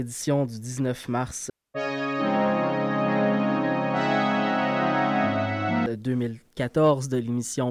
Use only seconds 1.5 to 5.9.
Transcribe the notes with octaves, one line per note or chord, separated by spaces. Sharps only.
C#3 C#5 D#5
F3 G#3 C4 D#4
C#3
F3 G#3 C4 D#4
C#3
F3 G#3 C4 D#4 E5 F#5
C#3
F3 G#3 C4 D#4
G#2
F3 A#3